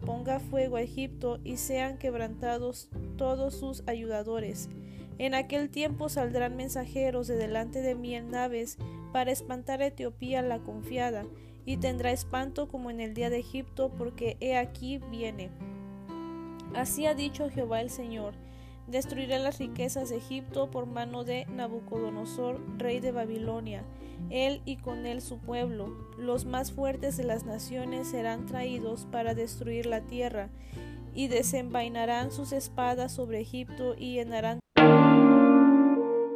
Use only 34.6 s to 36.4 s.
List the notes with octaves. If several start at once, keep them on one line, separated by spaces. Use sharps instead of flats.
D#3 A#3 C#4 D4 F4 F5
A#4